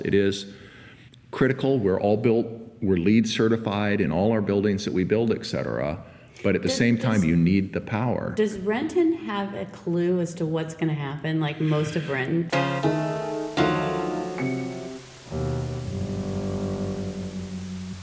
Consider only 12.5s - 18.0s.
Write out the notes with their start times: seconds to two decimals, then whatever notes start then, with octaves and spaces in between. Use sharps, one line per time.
12.52 C#3 F3 C#4 C5
12.83 D#3 A3 G#4
13.57 D2 D#3 F3 F#3 F4
14.38 C3 C#7
15.28 D#2 B2
15.86 G1 F#2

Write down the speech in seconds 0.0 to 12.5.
It is critical. We're all built, we're LEED certified in all our buildings that we build, et cetera. But at the does, same time, does, you need the power. Does Renton have a clue as to what's going to happen, like most of Renton?